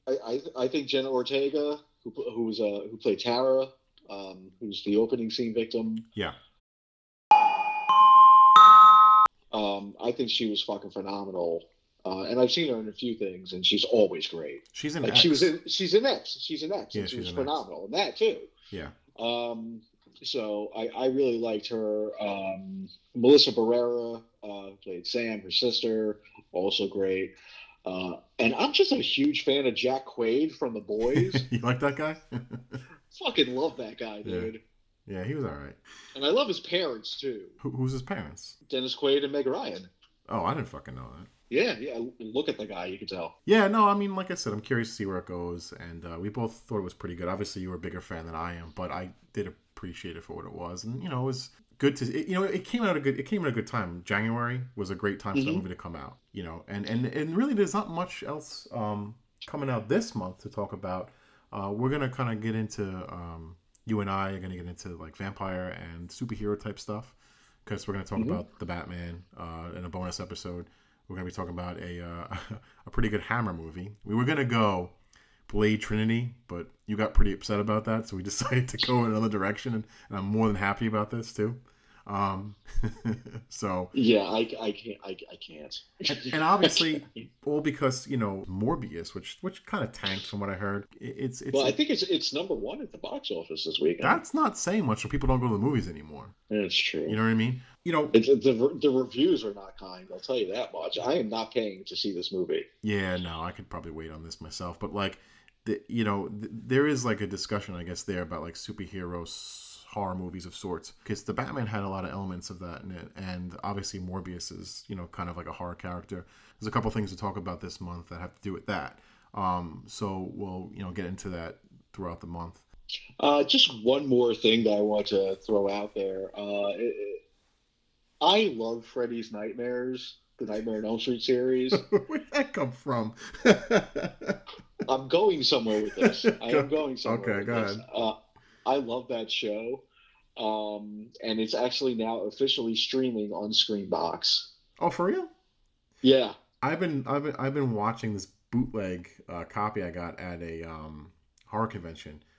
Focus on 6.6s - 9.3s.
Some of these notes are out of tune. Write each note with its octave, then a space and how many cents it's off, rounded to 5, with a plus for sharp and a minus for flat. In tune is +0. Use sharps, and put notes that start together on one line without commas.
G#5 +40
C6 +10
D#6 +45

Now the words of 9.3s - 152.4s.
Um, I think she was fucking phenomenal, uh, and I've seen her in a few things, and she's always great. she's an Like X. she was in, she's in X, she's an X, Yeah, and she was phenomenal in that too. Yeah, Um, so I, I really liked her. Um, Melissa Barrera uh, played Sam, her sister, also great. Uh, and I'm just a huge fan of Jack Quaid from The Boys. you like that guy? Fucking love that guy, dude. yeah, he was all right. And I love his parents too, Who, who's his parents? Dennis Quaid and Meg Ryan. Oh, I didn't fucking know that. Yeah, yeah. Look at the guy, you can tell. Yeah, no, I mean, like I said, I'm curious to see where it goes, and uh, we both thought it was pretty good. Obviously, you were a bigger fan than I am, but I did appreciate it for what it was, and you know, it was good to. It, you know, it came out a good. It came at a good time. January was a great time for that movie to come out. You know, and and and really, there's not much else um, coming out this month to talk about. Uh, we're gonna kind of get into. Um, you and I are gonna get into like vampire and superhero type stuff because we're gonna talk about the Batman uh, in a bonus episode. we're going to be talking about a uh, a pretty good Hammer movie. We were going to go Blade Trinity, but you got pretty upset about that, so we decided to go in another direction, and, and I'm more than happy about this too. Um, so Yeah, I, I can't. I, I can't. and obviously, all because you know Morbius, which which kind of tanked from what I heard. It's it's well, I think it's it's number one at the box office this weekend. that's not saying much. So people don't go to the movies anymore. That's true. You know what I mean? You know, It's, the the reviews are not kind. I'll tell you that much. I am not paying to see this movie. Yeah, no, I could probably wait on this myself. But like, the, you know, th- there is like a discussion, I guess, there about like superheroes horror movies of sorts because the Batman had a lot of elements of that in it, and obviously Morbius is you know kind of like a horror character. There's a couple things to talk about this month that have to do with that. Um, so we'll you know get into that throughout the month. Uh, just one more thing that I want to throw out there. Uh, it- it- I love Freddy's Nightmares, the Nightmare on Elm Street series. Where'd that come from? I'm going somewhere with this. I am going somewhere. Okay, go this. ahead. Uh, I love that show, um, and it's actually now officially streaming on Screambox. oh, for real? Yeah, I've been I've been I've been watching this bootleg uh, copy I got at a um, horror convention,